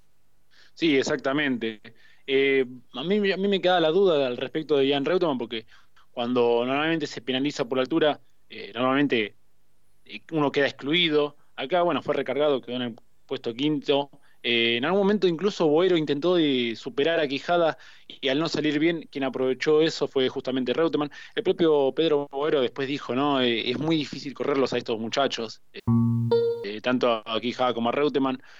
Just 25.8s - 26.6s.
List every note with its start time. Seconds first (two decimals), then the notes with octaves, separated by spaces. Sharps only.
25.88 A#2
26.31 A#4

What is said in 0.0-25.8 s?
Sí, exactamente. Eh, a, mí, a mí me queda la duda al respecto de Jan Reutemann, porque cuando normalmente se penaliza por la altura, normalmente uno queda excluido. Acá, bueno, fue recargado, quedó en el puesto quinto. Eh, en algún momento incluso Boero intentó superar a Quijada y al no salir bien, quien aprovechó eso fue justamente Reutemann. El propio Pedro Boero después dijo, no, es muy difícil correrlos a estos muchachos,